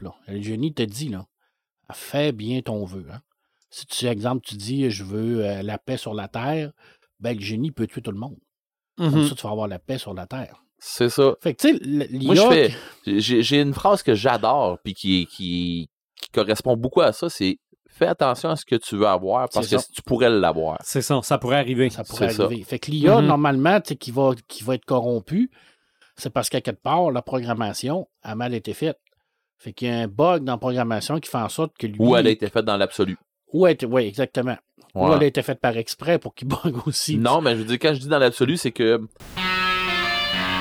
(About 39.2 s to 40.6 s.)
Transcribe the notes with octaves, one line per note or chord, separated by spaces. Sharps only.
F#3
F4
D5
F#2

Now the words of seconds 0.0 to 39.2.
Là. Le génie te dit, là, fais bien ton vœu. Hein. Si tu, exemple, tu dis, je veux euh, la paix sur la terre, ben, le génie peut tuer tout le monde. Comme Mhm. ça, tu vas avoir la paix sur la terre. C'est ça. Fait que, tu sais, Moi, je l'IA, fais. J'ai j'ai une phrase que j'adore, puis qui, qui, qui correspond beaucoup à ça, c'est fais attention à ce que tu veux avoir, parce que ça. tu pourrais l'avoir. C'est ça, ça pourrait arriver. ça pourrait ça. arriver. Fait que l'IA, Mhm. normalement, qui va, qui va être corrompu, c'est parce qu'à quelque part, la programmation a mal été faite. Fait qu'il y a un bug dans la programmation qui fait en sorte que lui. Ou elle a été faite dans l'absolu. Oui, exactement. Ou Ouais. elle a été faite par exprès pour qu'il bug aussi. Non, mais je veux dire, quand je dis dans l'absolu, c'est que